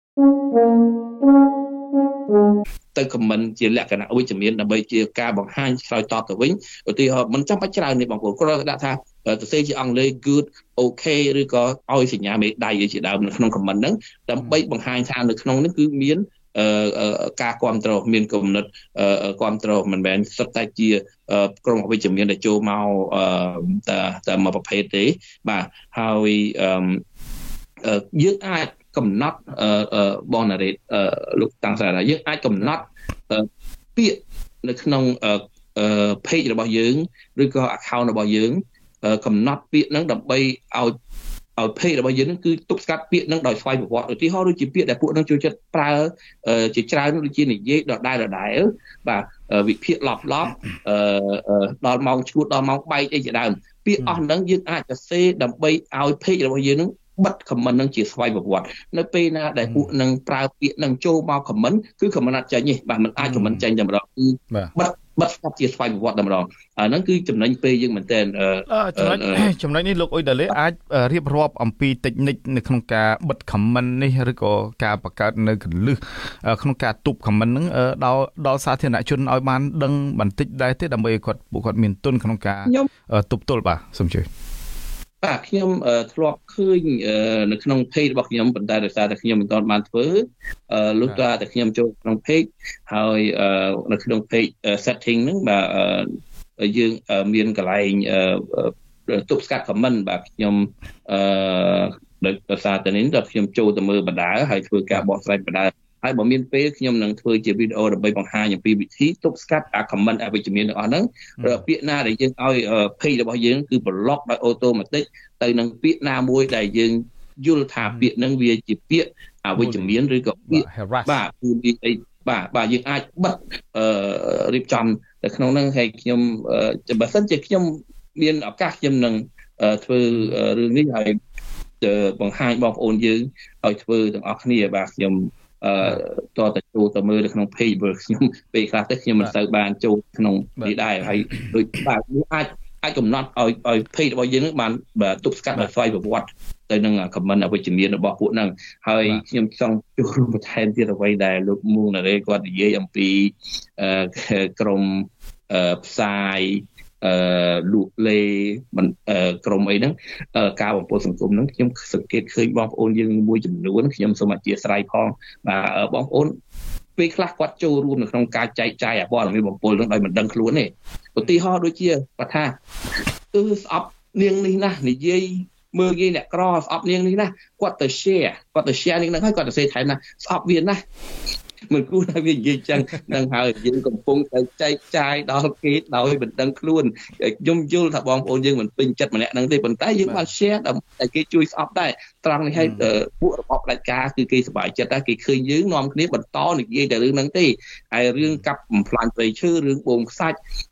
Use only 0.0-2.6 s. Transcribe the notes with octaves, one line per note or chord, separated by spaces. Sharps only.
C#4
A#3
C#4
C#4
G#3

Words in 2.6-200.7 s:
ទៅខមមិនជាលក្ខណៈវិជ្ជមានដើម្បីជាការបង្ហាញឆ្លើយតបទៅវិញឧទាហរណ៍មិនចាំបាច់ច្រើនទេបងប្អូនគ្រាន់តែដាក់ថាស រសេរជាអង់គ្លេស good okay ឬក៏ឲ្យសញ្ញាមេដៃជាដើមនៅក្នុង comment ហ្នឹង ដើម្បីបង្ហាញថានៅក្នុងនេះគឺមានការគ្រប់គ្រងមានគំនិតគ្រប់គ្រងមិនមែនសុទ្ធតែជាក្រុមអវិជ្ជមានដែលចូលមកតែតែមួយប្រភេទទេបាទហើយយើងអាចកំណត់បងណារ៉េតលោកតាំងសារថាយើងអាចកំណត់ពាក្យនៅក្នុង page របស់យើង ឬក៏ account របស់យើង កំណត់ពាក្យហ្នឹងដើម្បីឲ្យ ឲ្យ page របស់យើងហ្នឹងគឺទប់ស្កាត់ពាក្យហ្នឹងដោយស្វ័យប្រវត្តិឧទាហរណ៍ដូចជាពាក្យដែលពួកហ្នឹងចូលចិត្តប្រើ ជាច្រើនដូចជានិយាយដដែលដដែលបាទវិភាគឡប់ឡប់ដល់ម៉ោងឈួតដល់ម៉ោងបែកអីជាដើម ពាក្យអស់ហ្នឹងយើងអាចសរសេរដើម្បីឲ្យ page របស់យើងហ្នឹង បិទ comment នឹងជាស្វ័យប្រវត្តិ នៅពេលណាដែលពួកនឹងប្រើពាក្យនឹងចូលមក comment គឺ comment អត់ចេញទេបាទมันអាច comment ចេញតែម្ដងគឺ បិទបិទស្កាត់ជាស្វ័យប្រវត្តិតែម្ដងអាហ្នឹងគឺចំណេញពេលយើងមែនតើចំណុចចំណុចនេះលោកអ៊ុយដាលេអាច រៀបរាប់អំពីតិចនិចនៅក្នុងការបិទ comment នេះឬក៏ ការបង្កើតនៅកលឹះ ក្នុងការទប់ comment ហ្នឹង ដល់ដល់សាធារណជនឲ្យបានដឹងបន្តិចដែរទេដើម្បីឲ្យគាត់ពួកគាត់មានទុនក្នុងការទប់ទល់បាទសូមជួយបាទខ្ញុំធ្លាប់ឃើញ នៅក្នុង page របស់ខ្ញុំប៉ុន្តែដោយសារតែខ្ញុំមិនទាន់បានធ្វើ លុះត្រាតែខ្ញុំចូលក្នុង page ហើយ នៅក្នុង page setting ហ្នឹងបាទ យើងមានកន្លែង ទប់ស្កាត់ comment បាទខ្ញុំ អឺដោយសារតែនេះដល់ខ្ញុំចូលទៅមើលបណ្ដាហើយធ្វើការបកស្រាយបណ្ដា ហើយបើមានពេលខ្ញុំនឹងធ្វើជាវីដេអូដើម្បីបង្ហាញអំពីវិធីទប់ស្កាត់អា comment អវិជ្ជមានទាំងអស់ហ្នឹង ពាក្យណាដែលយើងឲ្យ page របស់យើងគឺ block ដោយ automatic ទៅនឹងពាក្យណាមួយដែលយើងយល់ថាពាក្យហ្នឹងវាជាពាក្យអវិជ្ជមានឬក៏ពាក្យបាទគឺមានអីបាទបាទយើងអាចបិទអឺរៀបចំនៅក្នុងហ្នឹងហើយខ្ញុំបើសិនជាខ្ញុំមានឱកាសខ្ញុំនឹងធ្វើរឿងនេះហើយបង្ហាញបងប្អូនយើងឲ្យធ្វើទាំងអស់គ្នាបាទខ្ញុំអឺ តតចូលទៅមើលនៅក្នុង page ព្រោះខ្ញុំពេលខ្លះទៅខ្ញុំមិនសូវបានចូលក្នុង នេះដែរហើយដូចបាទវាអាច អាចកំណត់ឲ្យឲ្យ page របស់យើងនឹងបាន ទប់ស្កាត់ដោយស្វ័យប្រវត្តិ ទៅនឹង comment អវិជ្ជមានរបស់ពួកហ្នឹង ហើយខ្ញុំចង់ចូលរួមបន្ថែមទៀតអ្វីដែលលោកមួងណារ៉េគាត់និយាយអំពីក្រមផ្សាយអឺលូកលេមិនក្រុមអីហ្នឹងការបំពុលសង្គមហ្នឹងខ្ញុំសង្កេតឃើញបងប្អូនយើងមួយចំនួនខ្ញុំសូមអធិស្ឋានផងបាទបងប្អូនពេលខ្លះគាត់ចូលរួមនៅក្នុងការចែកចាយអព័ត៌មានបំពុលហ្នឹងដោយមិនដឹងខ្លួនទេឧទាហរណ៍ដូចជាគាត់ថាគឺស្អប់នាងនេះណានិយាយមើលនិយាយអ្នកក្រស្អប់នាងនេះណា គាត់ទៅ share គាត់ទៅ share នាងហ្នឹងហើយគាត់ទៅសេថែមណា ស្អប់វាណាមិនគួរតែវានិយាយចឹងនឹងហើយយើងកំពុងតែចែកចាយដល់គេដោយមិនដឹងខ្លួន ខ្ញុំយល់ថាបងប្អូនយើងមិនពេញចិត្តម្នាក់ហ្នឹងទេប៉ុន្តែយើងបាន share ដើម្បីគេជួយស្អប់ដែរ ត្រង់នេះឲ្យពួករបបផ្ដាច់ការគឺគេសប្បាយចិត្តដែរគេឃើញយើងនាំគ្នាបន្តនិយាយតែរឿងហ្នឹងទេហើយរឿងកាប់បំផ្លាញព្រៃឈើរឿងបូមខ្សាច់